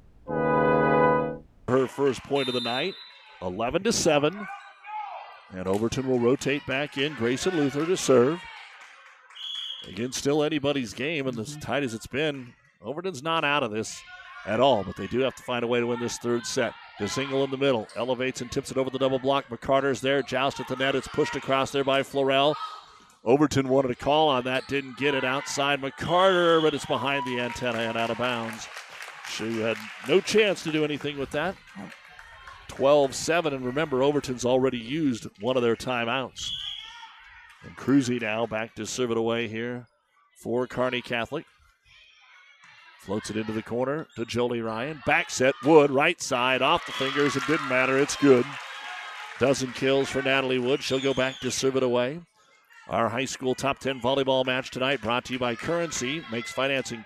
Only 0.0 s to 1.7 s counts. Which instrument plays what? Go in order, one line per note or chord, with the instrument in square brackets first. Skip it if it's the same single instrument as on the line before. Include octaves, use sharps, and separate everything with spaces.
[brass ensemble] D#2 C#3 G#4 B4